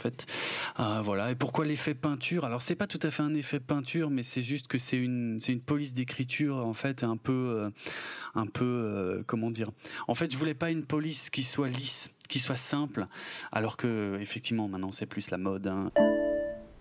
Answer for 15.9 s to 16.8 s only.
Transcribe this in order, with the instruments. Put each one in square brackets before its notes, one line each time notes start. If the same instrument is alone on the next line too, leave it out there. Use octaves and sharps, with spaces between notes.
[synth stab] A3 D4 E4 [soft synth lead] D5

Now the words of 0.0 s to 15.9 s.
fait. Euh, voilà. Et pourquoi l'effet peinture? Alors c'est pas tout à fait un effet peinture, mais c'est juste que c'est une c'est une police d'écriture en fait un peu euh, un peu euh, comment dire? En fait, je voulais pas une police qui soit lisse qui soit simple alors que effectivement maintenant c'est plus la mode hein.